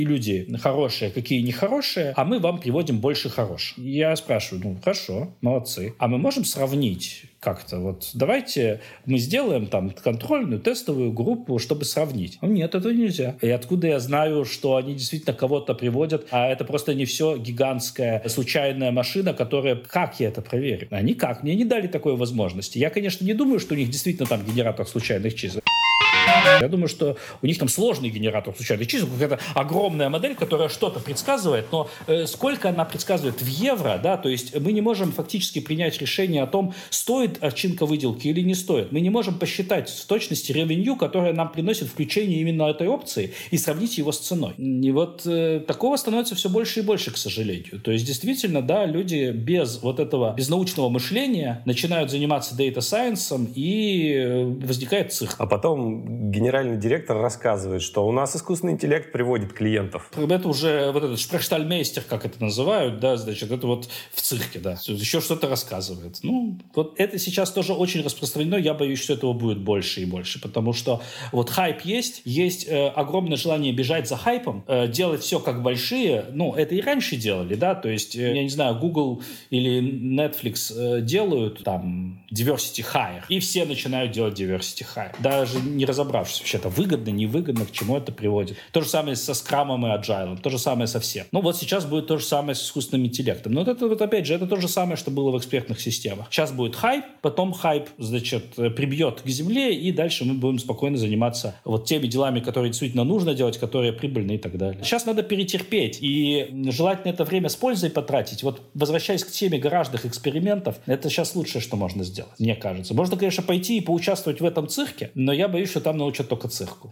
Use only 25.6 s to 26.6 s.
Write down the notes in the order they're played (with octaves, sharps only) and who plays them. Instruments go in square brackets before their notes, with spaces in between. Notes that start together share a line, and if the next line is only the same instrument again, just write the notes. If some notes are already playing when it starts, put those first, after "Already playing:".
[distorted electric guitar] A#5
[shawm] C6
[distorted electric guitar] G#4 A5
F#4 A#4
[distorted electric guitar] F#3 G3 [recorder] F5
[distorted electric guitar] D#3 [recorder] C#5 [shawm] F#5